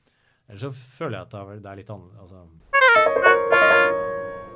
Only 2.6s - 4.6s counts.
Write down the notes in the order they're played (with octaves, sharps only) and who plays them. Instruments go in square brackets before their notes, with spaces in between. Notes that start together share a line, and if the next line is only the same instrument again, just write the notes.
[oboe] C#5
C5
A#4
[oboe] A4 [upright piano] D#5
[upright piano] C#5
C5
[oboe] F#4 [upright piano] A#4 C#5
[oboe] F4 [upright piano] C#5
[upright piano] D#5
A#4 C#5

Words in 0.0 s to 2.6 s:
Ellers så føler jeg at det er, litt annerledes altså,